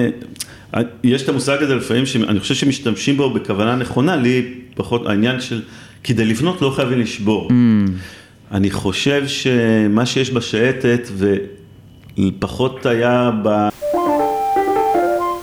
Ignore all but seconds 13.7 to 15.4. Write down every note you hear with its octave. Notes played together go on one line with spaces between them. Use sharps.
D5
F4 F5 C6
D4 D5 A5
A4 G5
G4
G4
A4
F4 D5 F5
C5
D5
C6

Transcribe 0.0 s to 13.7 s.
אה, יש את המושג הזה לפעמים, שאני חושב שמשתמשים בו בכוונה נכונה, לי פחות העניין של, כדי לבנות לא חייבים לשבור. Mm. אני חושב שמה שיש בשייטת, ופחות היה, ב,